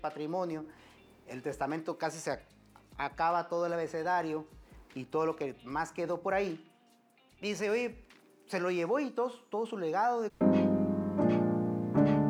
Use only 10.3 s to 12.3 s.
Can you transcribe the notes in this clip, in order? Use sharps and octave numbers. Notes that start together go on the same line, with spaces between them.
G2 F3 G#3 C4 D#4
A#2 F3 G#3 D4
D2 D3 G#3 D4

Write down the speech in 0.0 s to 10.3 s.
patrimonio. El testamento casi se acaba todo el abecedario y todo lo que más quedó por ahí. Dice, oye, se lo llevó y todo, todo su legado de